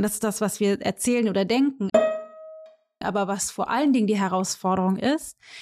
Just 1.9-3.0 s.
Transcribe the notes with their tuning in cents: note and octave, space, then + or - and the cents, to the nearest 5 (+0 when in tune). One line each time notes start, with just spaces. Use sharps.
D#5 +30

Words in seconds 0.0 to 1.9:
Das ist das, was wir erzählen oder denken.